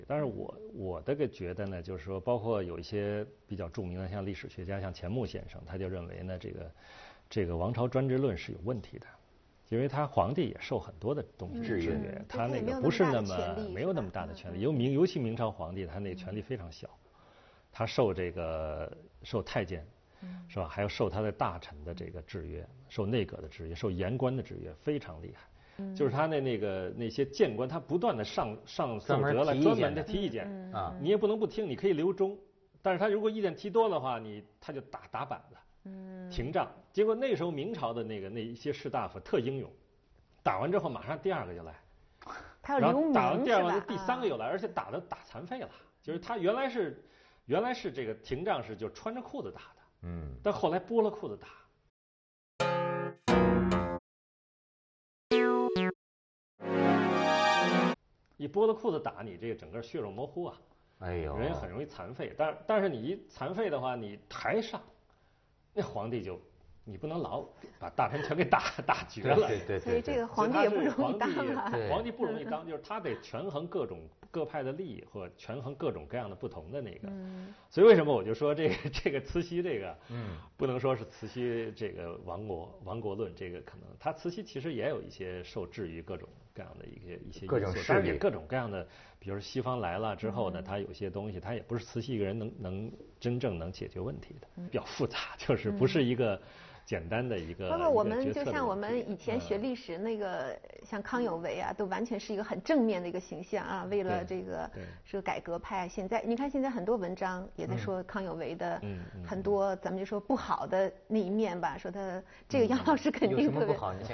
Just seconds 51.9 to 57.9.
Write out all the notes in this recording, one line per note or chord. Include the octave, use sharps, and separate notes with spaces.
C#3 F3
B1 F#2 A#2 D#3 A#3 B3
F2
B3 F#4 A4
F#3
G#2 F3 A#3 C#4 F#4
D#5 G5 G#5 A#5 D6
F3 F#3 A3 B3 F#4